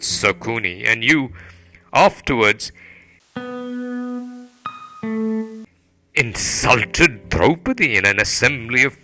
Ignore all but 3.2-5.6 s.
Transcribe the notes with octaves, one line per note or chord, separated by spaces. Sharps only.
B3
D#6
A3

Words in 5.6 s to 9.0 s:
insulted Draupadi in an assembly of